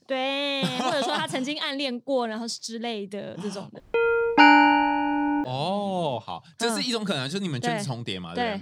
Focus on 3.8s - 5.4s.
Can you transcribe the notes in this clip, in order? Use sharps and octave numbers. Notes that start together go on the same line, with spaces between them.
A#4
D4 G#5 A#5 F#6 D7